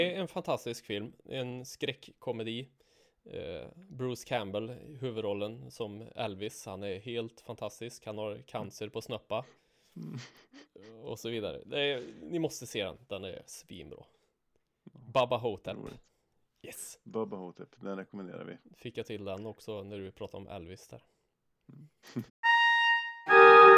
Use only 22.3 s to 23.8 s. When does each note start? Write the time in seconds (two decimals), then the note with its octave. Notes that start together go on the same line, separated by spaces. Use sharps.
22.45 A#5
23.29 G4 A#4 G#5 D#6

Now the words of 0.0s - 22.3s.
är en fantastisk film, en skräckkomedi. Eh, Bruce Campbell i huvudrollen som Elvis, han är helt fantastisk. Han har cancer på snöppa. Och så vidare. Är, ni måste se den, den är svinbra. Baba Hotep. Roligt. Yes! Bubba Hotep, den rekommenderar vi. Fick jag till den också när du pratade om Elvis där.